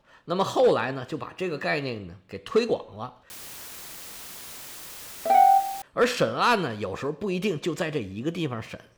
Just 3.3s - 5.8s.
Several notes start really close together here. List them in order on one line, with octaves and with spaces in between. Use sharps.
E5 G5 F#5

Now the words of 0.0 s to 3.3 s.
那么后来呢，就把这个概念呢给推广了。